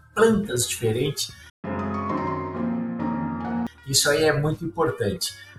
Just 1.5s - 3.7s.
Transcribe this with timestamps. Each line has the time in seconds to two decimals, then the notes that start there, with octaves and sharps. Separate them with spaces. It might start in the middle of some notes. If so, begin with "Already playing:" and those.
1.64 F#2 C#3 G#3 C4
1.79 D#6
1.94 C#6
2.09 F#2 D#3 F#3 C4 D#4 C6
2.17 A#5
2.27 C6
2.54 A#2 F3 C4
2.99 F2 D#3 A#3 C#4 A#5
3.40 G#5
3.44 A#2 F3 A#3 F#5